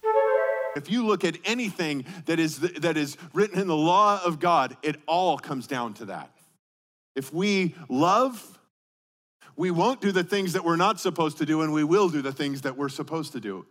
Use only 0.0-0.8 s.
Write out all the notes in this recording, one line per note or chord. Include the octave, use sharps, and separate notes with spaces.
A4
C#5
C5
E5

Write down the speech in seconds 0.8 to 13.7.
if you look at anything that is, that is written in the law of God, it all comes down to that. If we love, we won't do the things that we're not supposed to do, and we will do the things that we're supposed to do.